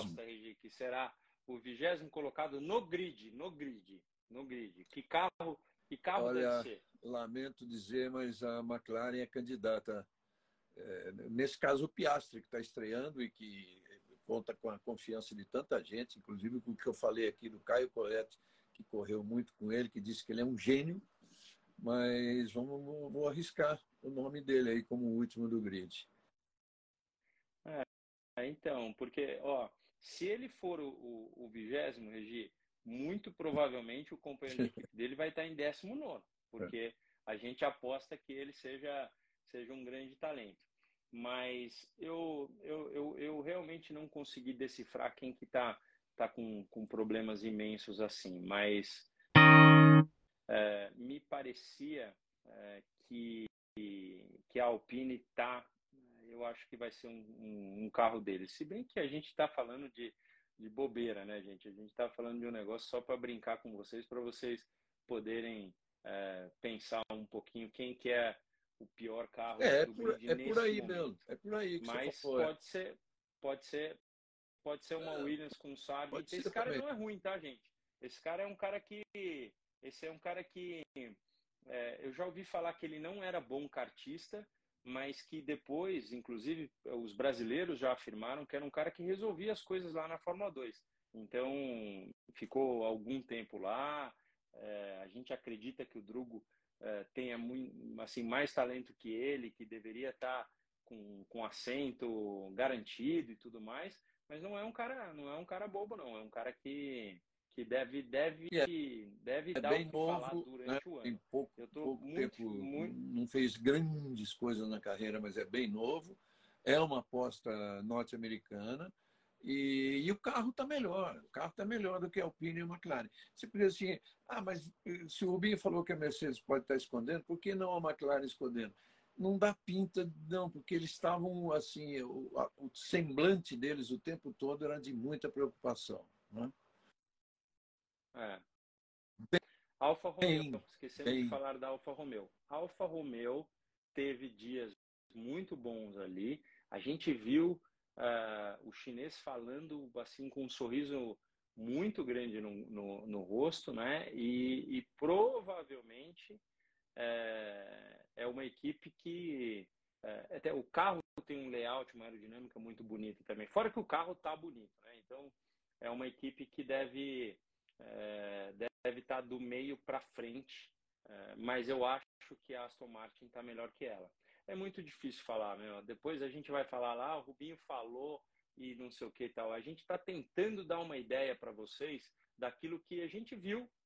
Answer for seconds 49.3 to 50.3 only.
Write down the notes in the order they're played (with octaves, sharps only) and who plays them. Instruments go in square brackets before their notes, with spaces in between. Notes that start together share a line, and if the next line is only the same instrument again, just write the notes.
[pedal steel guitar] D#3 C#4 D#5